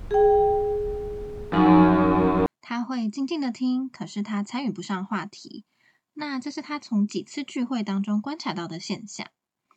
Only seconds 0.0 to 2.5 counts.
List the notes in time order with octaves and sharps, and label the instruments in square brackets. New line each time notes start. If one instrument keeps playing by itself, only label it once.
[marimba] G#4 G5
[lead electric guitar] F#2 [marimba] F3 D#4